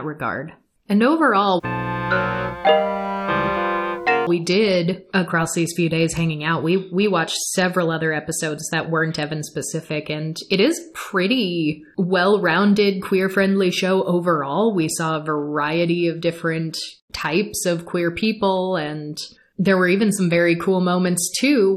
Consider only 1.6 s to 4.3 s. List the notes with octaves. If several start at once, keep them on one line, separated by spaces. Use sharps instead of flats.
B1 F3 A5
A#2 F#3 F6 F#6
G3 A#4 D#5 F5 G5 B5
C#2 E3 F3
F4 B4
C#3 A#3 F4 F#5 A#6 E7